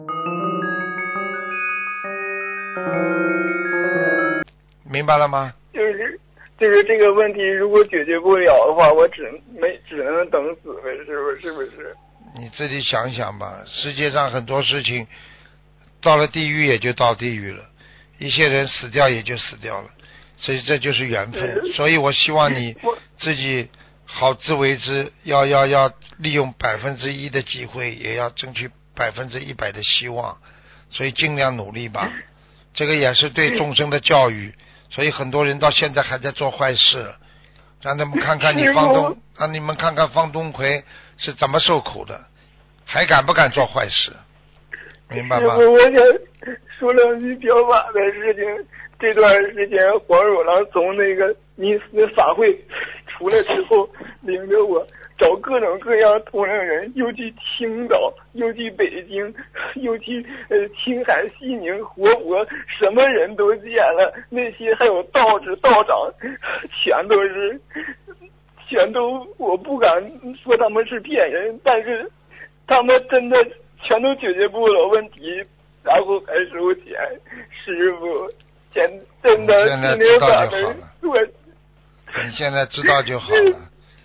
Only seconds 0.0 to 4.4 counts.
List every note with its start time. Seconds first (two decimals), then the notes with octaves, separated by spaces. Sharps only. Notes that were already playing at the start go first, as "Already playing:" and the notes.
Already playing: D#3
0.09 E3 D#6
0.26 F3 E7
0.39 G3
0.44 F#3 D#6
0.61 F#3 G#6
0.80 F#3 C#7
0.97 F#3 C#7
1.15 G3 D#6
1.34 F#6
1.51 D#7
1.69 D#6
1.87 D#6
2.04 G3 A#6
2.22 A#6
2.40 E6
2.57 G6
2.75 F#3 F6
2.86 E3
2.93 F3 C#7
3.11 F6
3.29 C#7
3.48 C#7
3.65 G#6
3.73 F3
3.83 F#3 G#6
3.95 E3
4.01 G#6
4.07 D#3
4.18 D#3 E6